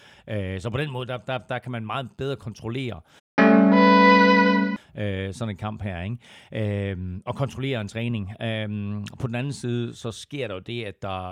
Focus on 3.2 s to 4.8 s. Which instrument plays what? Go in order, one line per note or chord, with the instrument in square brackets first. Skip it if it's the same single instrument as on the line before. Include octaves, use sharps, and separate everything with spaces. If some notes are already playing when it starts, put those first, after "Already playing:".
[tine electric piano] G3 A3 C#4
[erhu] B4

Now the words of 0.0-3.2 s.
Øh, så på den måde, der, der, der kan man meget bedre kontrollere